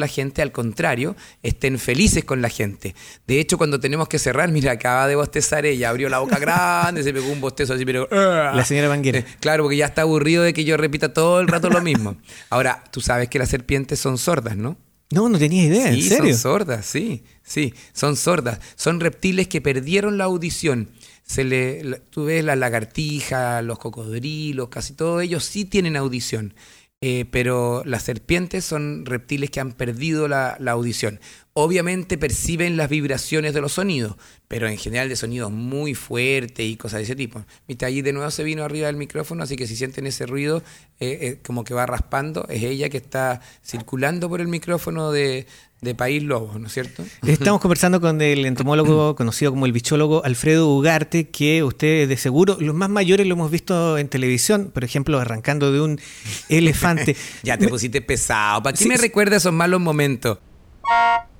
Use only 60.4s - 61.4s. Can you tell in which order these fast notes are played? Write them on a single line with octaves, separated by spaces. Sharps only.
C#6 A#5 F5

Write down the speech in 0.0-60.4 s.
la gente, al contrario, estén felices con la gente. De hecho, cuando tenemos que cerrar, mira, acaba de bostezar ella, abrió la boca grande, se pegó un bostezo así, pero... ¡ah! La señora Manguera. Claro, porque ya está aburrido de que yo repita todo el rato lo mismo. Ahora, tú sabes que las serpientes son sordas, ¿no? No, no tenía idea, ¿en serio? Son sordas, sí, sí, son sordas. Son reptiles que perdieron la audición. Se le, tú ves la lagartija, los cocodrilos, casi todos ellos sí tienen audición. Eh, pero las serpientes son reptiles que han perdido la, audición. Obviamente perciben las vibraciones de los sonidos, pero en general de sonidos muy fuertes y cosas de ese tipo. Viste, allí de nuevo se vino arriba del micrófono, así que si sienten ese ruido, eh, eh, como que va raspando, es ella que está circulando por el micrófono de, de País Lobo, ¿no es cierto? Estamos conversando con el entomólogo conocido como el bichólogo Alfredo Ugarte, que ustedes de seguro, los más mayores lo hemos visto en televisión, por ejemplo, arrancando de un elefante. ya te pusiste pesado, ¿para qué me recuerda esos malos momentos?